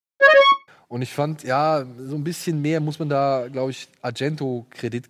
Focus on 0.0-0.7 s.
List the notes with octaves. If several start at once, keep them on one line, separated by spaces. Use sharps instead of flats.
C#5
D#5
C#5
C#6